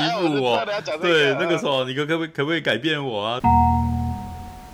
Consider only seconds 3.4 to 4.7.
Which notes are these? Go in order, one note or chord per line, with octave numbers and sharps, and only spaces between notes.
E2 B2 G3 A#3 F#5 A#5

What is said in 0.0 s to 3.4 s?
负我，对，那个什么，你可可不可不可以改变我啊？